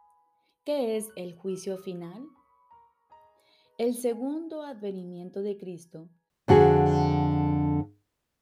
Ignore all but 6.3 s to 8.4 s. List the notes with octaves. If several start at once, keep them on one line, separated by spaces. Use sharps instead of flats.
F2 D3 F#4 G#4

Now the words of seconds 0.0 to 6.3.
¿Qué es el juicio final? El segundo advenimiento de Cristo